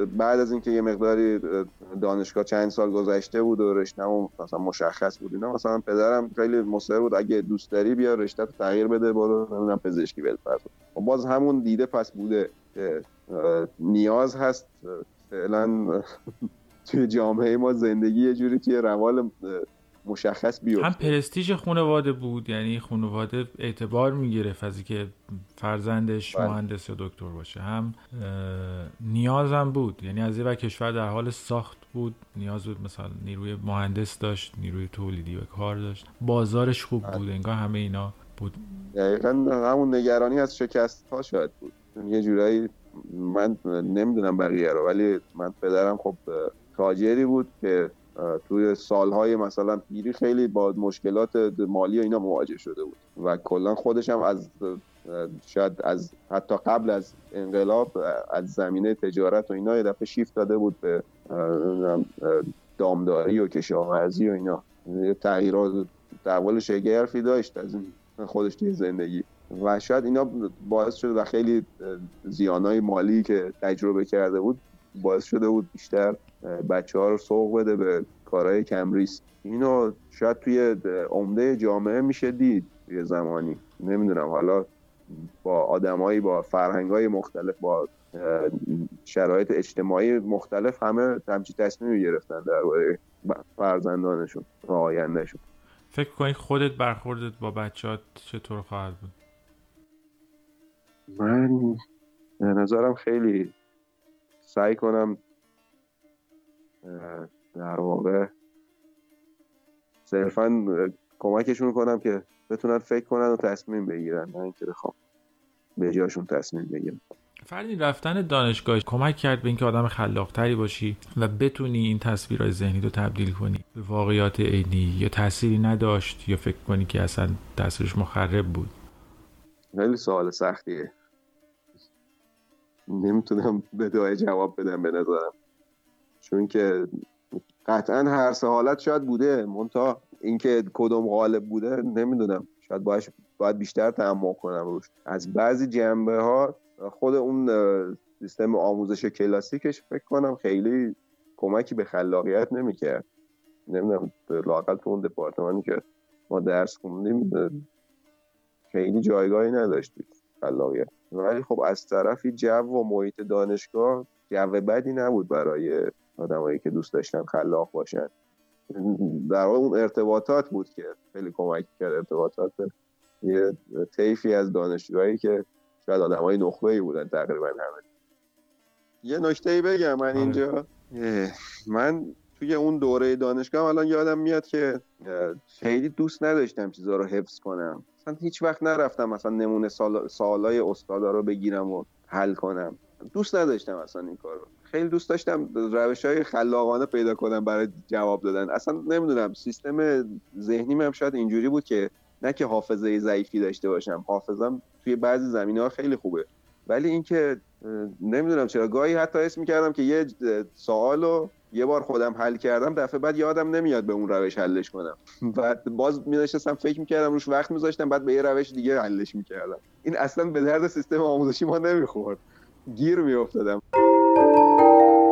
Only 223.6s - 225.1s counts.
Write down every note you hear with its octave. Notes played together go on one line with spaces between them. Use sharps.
E4 G4 C5 A#5
D4 A4 D5 A5
A#5
A5
E4 A#4 D5 G5
F5